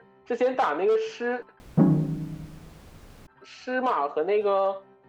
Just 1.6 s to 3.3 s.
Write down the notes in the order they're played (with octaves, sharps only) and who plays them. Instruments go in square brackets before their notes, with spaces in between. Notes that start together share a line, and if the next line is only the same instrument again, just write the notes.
[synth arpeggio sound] D#3 E3 F#3 G#3 C#4 D#4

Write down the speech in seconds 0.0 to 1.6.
之前打那个狮